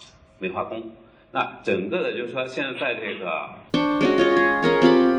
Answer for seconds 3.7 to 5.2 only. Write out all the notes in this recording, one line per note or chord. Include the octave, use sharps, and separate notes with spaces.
D4 C5 G5 C#6
G#3 C#4 F#4
F4 C#5 D#5
G#4
C#4 G#4 A#4 C#5
C4 F4 G4 B5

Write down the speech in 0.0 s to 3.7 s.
煤化工。那整个的，就是说，现在这个